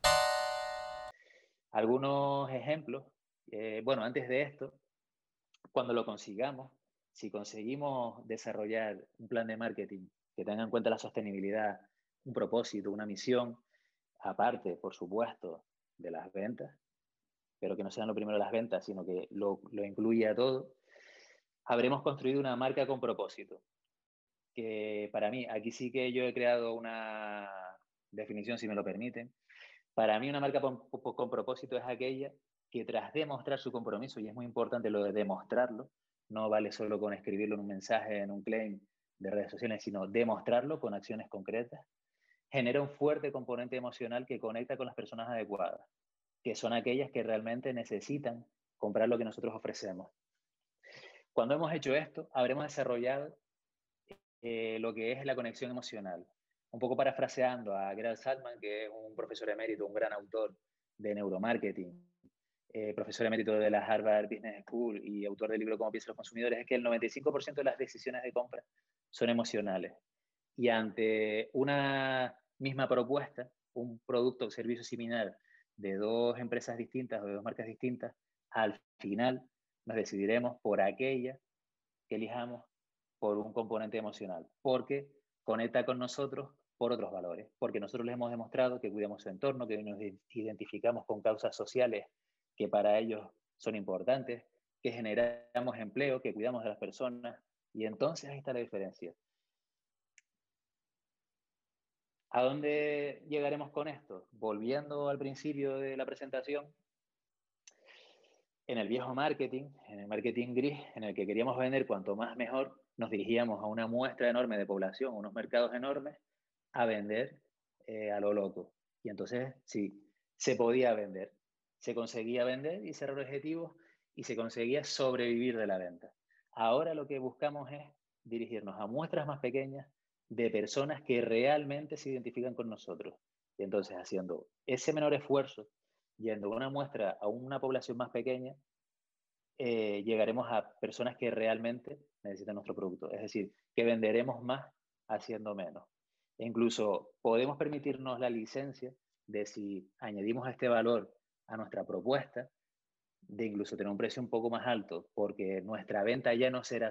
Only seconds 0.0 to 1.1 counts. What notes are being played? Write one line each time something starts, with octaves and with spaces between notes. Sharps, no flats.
D5 D#5 F#5 A5 A#5 C6